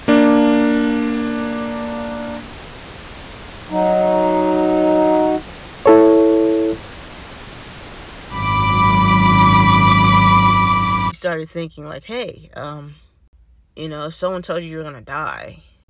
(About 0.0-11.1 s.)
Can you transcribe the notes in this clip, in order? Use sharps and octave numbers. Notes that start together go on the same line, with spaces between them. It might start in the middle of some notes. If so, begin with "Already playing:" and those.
A#3 D4
F#3 D#4
E4 A4 C#5
G#1 F#2 B5 D6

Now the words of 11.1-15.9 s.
started thinking like hey um you know if someone told you you're gonna die